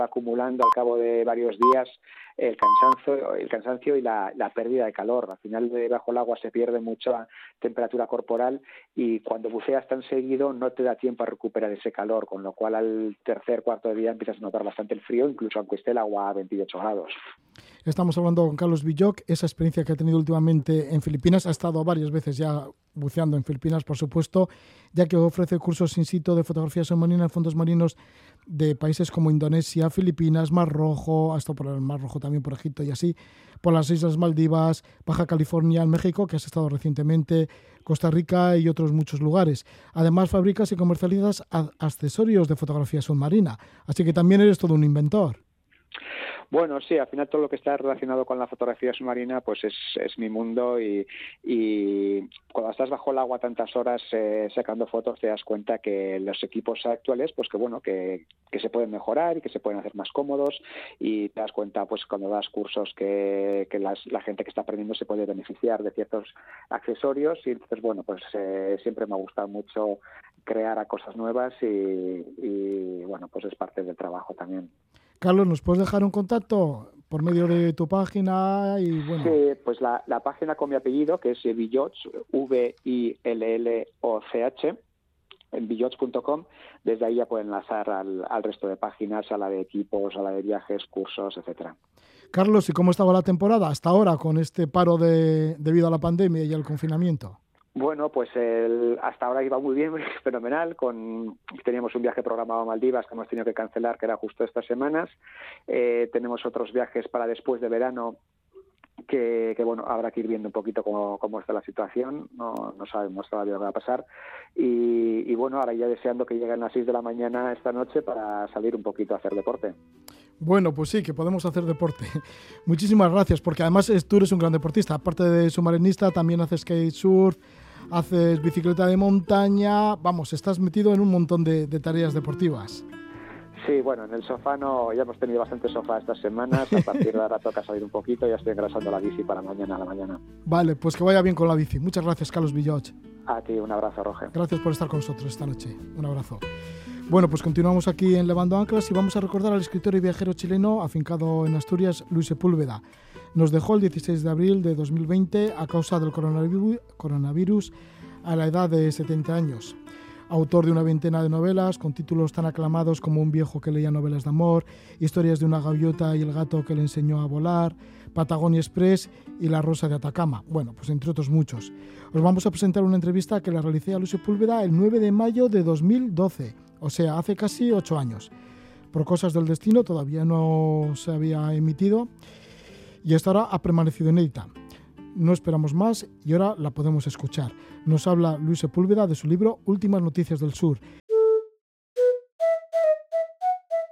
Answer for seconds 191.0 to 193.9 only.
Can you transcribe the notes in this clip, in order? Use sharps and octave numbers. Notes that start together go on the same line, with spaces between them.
A4
B4
E5
E5
D#5
E5
F#5
E5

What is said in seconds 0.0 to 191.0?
acumulando al cabo de varios días el cansancio, el cansancio y la, pérdida de calor. Al final, debajo del agua se pierde mucha temperatura corporal y cuando buceas tan seguido no te da tiempo a recuperar ese calor, con lo cual al tercer, cuarto de día empiezas a notar bastante el frío, incluso aunque esté el agua a 28 grados. Estamos hablando con Carlos Villoc, esa experiencia que ha tenido últimamente en Filipinas, ha estado varias veces ya buceando en Filipinas, por supuesto, ya que ofrece cursos in situ de fotografía submarina fondos marinos de países como Indonesia, Filipinas, Mar Rojo, hasta por el Mar Rojo también por Egipto y así, por las Islas Maldivas, Baja California, México, que has estado recientemente, Costa Rica y otros muchos lugares. Además, fabricas y comercializas accesorios de fotografía submarina, así que también eres todo un inventor. Bueno, sí, al final todo lo que está relacionado con la fotografía submarina pues es, es mi mundo y, cuando estás bajo el agua tantas horas eh, sacando fotos, te das cuenta que los equipos actuales, pues que bueno, que, se pueden mejorar y que se pueden hacer más cómodos y te das cuenta, pues cuando das cursos que, las, la gente que está aprendiendo se puede beneficiar de ciertos accesorios y entonces, bueno, pues eh, siempre me ha gustado mucho crear a cosas nuevas y bueno, pues es parte del trabajo también. Carlos, ¿nos puedes dejar un contacto por medio de tu página y bueno. Sí, pues la, la página con mi apellido, que es Villoch, V-I-L-L-O-C-H, en billots.com, desde ahí ya pueden enlazar al, al, resto de páginas, a la de equipos, a la de viajes, cursos, etcétera. Carlos, ¿y cómo estaba la temporada hasta ahora con este paro de, debido a la pandemia y el confinamiento? Bueno, pues el, hasta ahora iba muy bien, fenomenal. Con, teníamos un viaje programado a Maldivas que hemos tenido que cancelar, que era justo estas semanas. Eh, tenemos otros viajes para después de verano que, bueno, habrá que ir viendo un poquito cómo, cómo está la situación, no, no sabemos todavía lo que va a pasar. Y, bueno, ahora ya deseando que lleguen las 6 de la mañana esta noche para salir un poquito a hacer deporte. Bueno, pues sí, que podemos hacer deporte. Muchísimas gracias, porque además tú eres un gran deportista. Aparte de submarinista, también haces skate surf, haces bicicleta de montaña, vamos, estás metido en un montón de, tareas deportivas. Sí, bueno, en el sofá no, ya hemos tenido bastante sofá estas semanas, a partir de ahora toca salir un poquito, ya estoy engrasando la bici para mañana a la mañana. Vale, pues que vaya bien con la bici. Muchas gracias, Carlos Villoch. A ti, un abrazo, Roger. Gracias por estar con nosotros esta noche. Un abrazo. Bueno, pues continuamos aquí en Levando Anclas y vamos a recordar al escritor y viajero chileno afincado en Asturias, Luis Sepúlveda. Nos dejó el 16 de abril de 2020 a causa del coronavirus a la edad de 70 años. Autor de una veintena de novelas con títulos tan aclamados como Un viejo que leía novelas de amor, Historias de una gaviota y el gato que le enseñó a volar, Patagonia Express y La rosa de Atacama. Bueno, pues entre otros muchos. Os vamos a presentar una entrevista que la realicé a Luis Sepúlveda el 9 de mayo de 2012, o sea, hace casi ocho años. Por cosas del destino todavía no se había emitido y esta ahora ha permanecido inédita. No esperamos más y ahora la podemos escuchar. Nos habla Luis Sepúlveda de su libro Últimas Noticias del Sur.